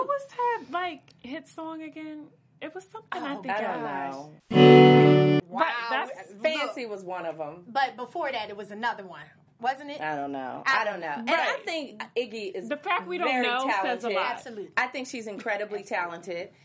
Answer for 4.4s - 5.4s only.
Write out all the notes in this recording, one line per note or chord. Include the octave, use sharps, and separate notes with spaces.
D3 F#3 B3
D4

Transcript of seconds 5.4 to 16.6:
Wow. that's- Fancy was one of them. But before that, it was another one, wasn't it? I don't know. I don't know. And I think Iggy is The fact we don't very know says a lot. Absolutely. I think she's incredibly talented.